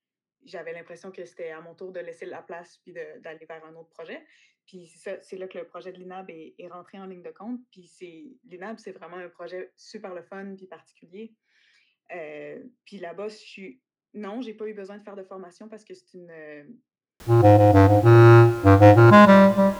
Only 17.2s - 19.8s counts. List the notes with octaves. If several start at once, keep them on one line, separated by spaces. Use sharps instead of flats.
A#2
G#2
G#2
G2
G#2
A#2
G2
G#2
A#2
G#3
G3
G3